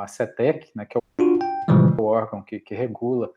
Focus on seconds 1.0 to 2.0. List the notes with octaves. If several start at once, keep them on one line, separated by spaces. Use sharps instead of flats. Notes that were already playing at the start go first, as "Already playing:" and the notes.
D4 F4 F#4
G5
A#2 C#3 E3 F3 G3 G#3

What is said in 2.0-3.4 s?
o órgão que, que regula